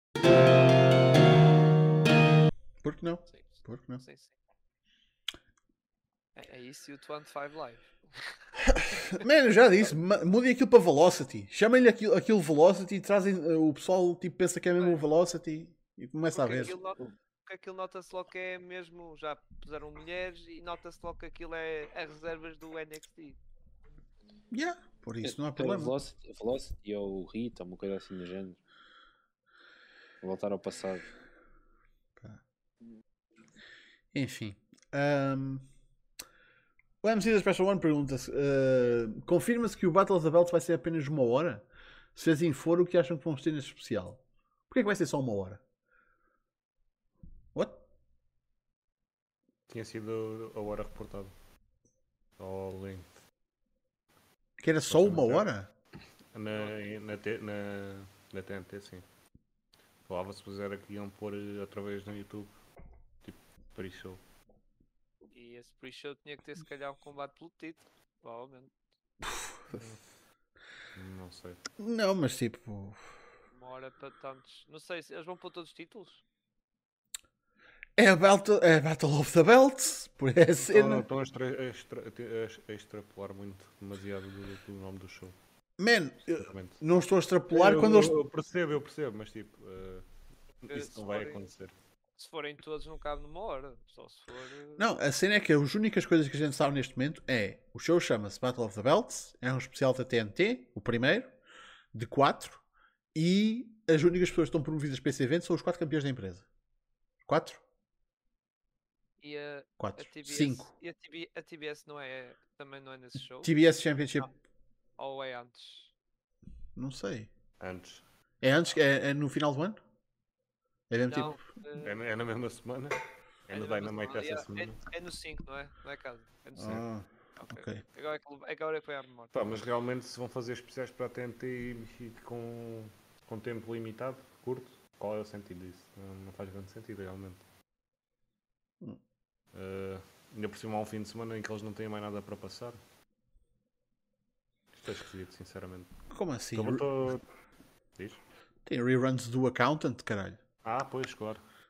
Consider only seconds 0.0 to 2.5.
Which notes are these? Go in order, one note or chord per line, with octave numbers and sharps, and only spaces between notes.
A#4
C3 F3 A#3 C5
D#5
F5
F#5
D#3 F#3 A#3 F5
D#3 A#3 D#5